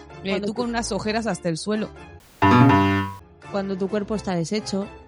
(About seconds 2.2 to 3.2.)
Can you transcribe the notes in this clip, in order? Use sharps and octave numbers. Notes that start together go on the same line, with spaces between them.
G2
B2
C#3
G2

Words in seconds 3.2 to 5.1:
Cuando tu cuerpo está deshecho